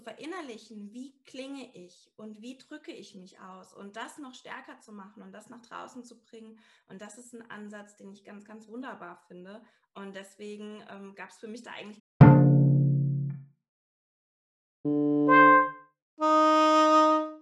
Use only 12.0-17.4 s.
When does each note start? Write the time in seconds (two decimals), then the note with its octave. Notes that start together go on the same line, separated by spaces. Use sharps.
12.21 C#3 F3 A#3 D4
14.85 D3
15.28 C5
16.20 D#4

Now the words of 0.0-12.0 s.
verinnerlichen, wie klinge ich und wie drücke ich mich aus und das noch stärker zu machen und das nach draußen zu bringen. Und das ist ein Ansatz, den ich ganz, ganz wunderbar finde. Und deswegen ähm, gab es für mich da eigentlich